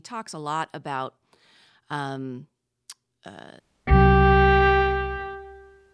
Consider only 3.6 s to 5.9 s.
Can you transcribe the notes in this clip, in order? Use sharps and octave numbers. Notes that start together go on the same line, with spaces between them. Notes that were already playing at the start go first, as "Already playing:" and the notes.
C2 C3 F#3 G4